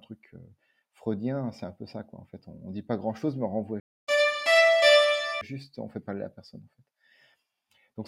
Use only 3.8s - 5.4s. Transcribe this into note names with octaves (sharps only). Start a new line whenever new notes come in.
D5
E5
D5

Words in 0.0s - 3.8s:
truc euh, freudien, c'est un peu ça, quoi. En fait, on, ne dit pas grand chose, mais on renvoie